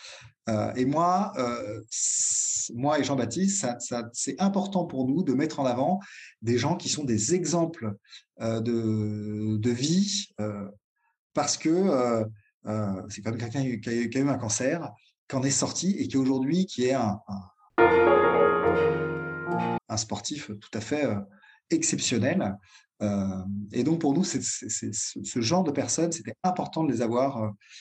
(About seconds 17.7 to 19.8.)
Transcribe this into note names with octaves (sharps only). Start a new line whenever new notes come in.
F2 F3 F4 A#4
G#4 C#5
A#4
G#4 C#5
F2 D#3 F4 A#4
A#2 F3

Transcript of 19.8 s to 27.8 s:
sportif tout à fait euh, exceptionnels. et donc pour nous, ce genre de personnes, c'était important de les avoir